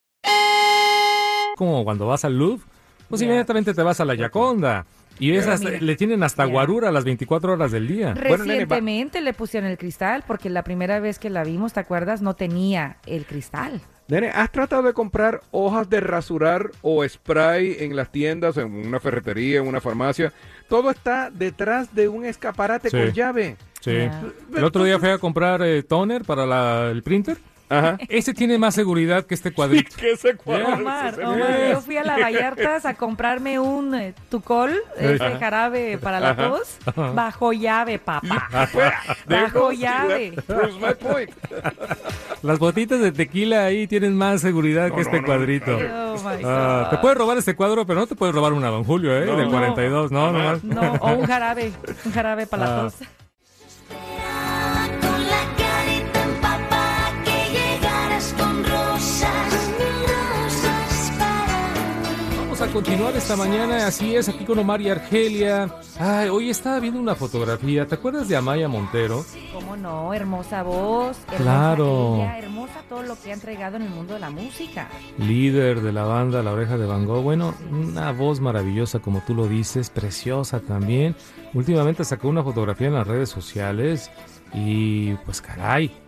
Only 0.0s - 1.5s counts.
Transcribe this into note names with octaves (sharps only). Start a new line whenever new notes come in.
G#4 C6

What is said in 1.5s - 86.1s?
como cuando vas al Louvre, pues inmediatamente te vas a la Yaconda. Y es hasta- mira, le tienen hasta guarura las 24 horas del día. Bueno, nene, va- Recientemente le pusieron el cristal porque la primera vez que la vimos, ¿te acuerdas? No tenía el cristal. Nene, ¿has tratado de comprar hojas de rasurar o spray en las tiendas, en una ferretería, en una farmacia? Todo está detrás de un escaparate Sí. con llave. Sí. El otro día fui a comprar eh, toner para la- el printer. Ajá. Ese tiene más seguridad que este cuadrito. que ese cuadro. Omar, ese- Omar, yo fui a la Vallartas a comprarme un eh, Tucol, ese jarabe para la Ajá. tos, bajo llave, papá. Bajo llave. Las botitas de tequila ahí tienen más seguridad que No, este no, no. cuadrito. Oh, Ah, te puedes robar este cuadro, pero no te puedes robar una Don Julio, ¿eh? No. Del 42, no, no, no. No, o un jarabe, un jarabe para la Ah. tos. Vamos a continuar esta mañana, así es, aquí con Omar y Argelia. Ay, hoy estaba viendo una fotografía, ¿te acuerdas de Amaya Montero? ¿Cómo no? Hermosa voz, hermosa Claro. hermosa todo lo que ha entregado en el mundo de la música. Líder de la banda La Oreja de Van Gogh. Bueno, una voz maravillosa, como tú lo dices, preciosa también. Últimamente sacó una fotografía en las redes sociales y pues caray,